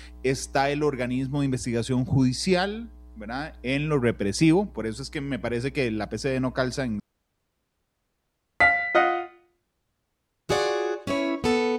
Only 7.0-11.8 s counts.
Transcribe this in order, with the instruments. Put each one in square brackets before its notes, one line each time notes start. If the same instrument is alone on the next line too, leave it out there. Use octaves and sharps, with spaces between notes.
[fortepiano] F5 [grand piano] B6
[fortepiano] F4 D#5 F#5
[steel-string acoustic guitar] F4 F#4 G#4 C#5 D5 F#5
C#4 E4 B4 C#5
B3 A4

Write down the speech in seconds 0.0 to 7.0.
está el organismo de investigación judicial, en lo represivo, por eso es que me parece que la PCD no calza en